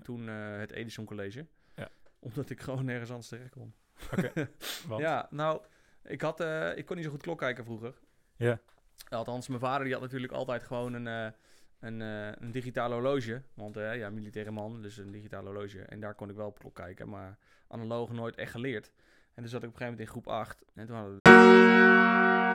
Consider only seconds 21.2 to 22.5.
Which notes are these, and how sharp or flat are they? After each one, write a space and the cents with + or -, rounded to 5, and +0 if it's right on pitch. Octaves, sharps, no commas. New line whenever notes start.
F#3 +30 A#3 +0 F#4 +15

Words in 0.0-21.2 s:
toen het Edison College. Ja. Omdat ik gewoon nergens anders terecht kon. Want? Ja, nou, ik, had, ik kon niet zo goed klok kijken vroeger. Ja. Althans, mijn vader die had natuurlijk altijd gewoon een, een, een digitaal horloge. Want ja, militaire man, dus een digitaal horloge. En daar kon ik wel op klok kijken, maar analoog nooit echt geleerd. En toen zat ik op een gegeven moment in groep 8 en toen hadden we